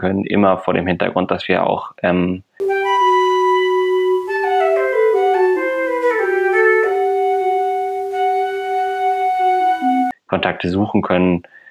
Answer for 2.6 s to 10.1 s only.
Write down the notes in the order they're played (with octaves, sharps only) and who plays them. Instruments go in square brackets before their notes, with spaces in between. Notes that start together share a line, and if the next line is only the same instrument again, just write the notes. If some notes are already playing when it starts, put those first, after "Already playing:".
Already playing: [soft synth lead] G4
[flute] G5
B5
[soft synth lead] F#4
[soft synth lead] G4 [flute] A5
[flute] F#5
E5
C5
[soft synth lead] A4 [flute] B4
[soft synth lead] G4 [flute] F#5
[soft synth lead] F#4 [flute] A5
[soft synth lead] E4 [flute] C5
[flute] B4
B4
A4
[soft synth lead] F#4 [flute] G4
[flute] A4
[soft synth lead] G4 [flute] F#5
[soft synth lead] F#4
G4
[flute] F#5
[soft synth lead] F#4
E4
C4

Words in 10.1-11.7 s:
Kontakte suchen können,